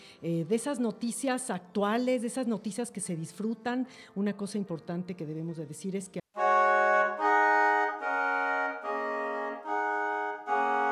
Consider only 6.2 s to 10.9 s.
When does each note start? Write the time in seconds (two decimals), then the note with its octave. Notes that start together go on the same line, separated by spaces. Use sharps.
6.36 G#3 F#4 C#5 F#5
7.18 D#4 G#4 D#5 F#5
8.00 C#4 A#4 D#5 F#5
8.83 A#3 C#4 G#4 D#5
9.64 D#4 G#4 F#5
10.47 A#3 C#4 G#4 F#5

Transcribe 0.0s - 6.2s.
eh, de esas noticias actuales, de esas noticias que se disfrutan. Una cosa importante que debemos de decir es que